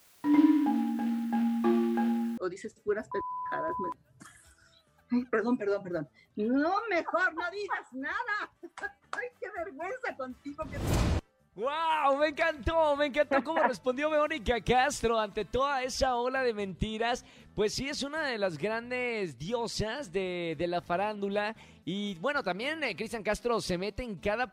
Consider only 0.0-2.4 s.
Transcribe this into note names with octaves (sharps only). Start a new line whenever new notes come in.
D4
C#4 D#4
A#3
A#3
A#3
A#3 F4
A#3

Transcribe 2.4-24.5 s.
o dices puras pendejadas. Ay, perdón, perdón, perdón. No, mejor no digas nada. Ay, qué vergüenza contigo. que- ¡Wow! Me encantó, me encantó cómo respondió Verónica Castro ante toda esa ola de mentiras. Pues sí, es una de las grandes diosas de, de la farándula. Y bueno, también eh, Cristian Castro se mete en cada